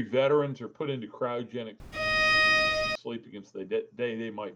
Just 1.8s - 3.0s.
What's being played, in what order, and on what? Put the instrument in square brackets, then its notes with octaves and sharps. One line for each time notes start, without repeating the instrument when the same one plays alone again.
[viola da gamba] D#5